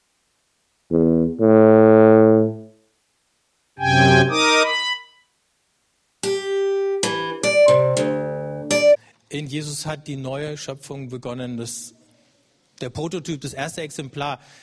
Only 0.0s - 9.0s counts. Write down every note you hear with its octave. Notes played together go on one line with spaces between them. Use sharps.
E2
A2
F#2 C3 G5 G#5
D#4 A#4 D6 D#6
B5
G4
E3
D5
C3
D2
D5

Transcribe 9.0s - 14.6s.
in Jesus hat die neue Schöpfung begonnen. Das, der Prototyp, das erste Exemplar,